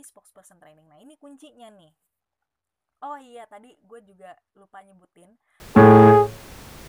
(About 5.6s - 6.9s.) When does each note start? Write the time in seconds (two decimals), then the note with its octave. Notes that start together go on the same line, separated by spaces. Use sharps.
5.76 A2 G#4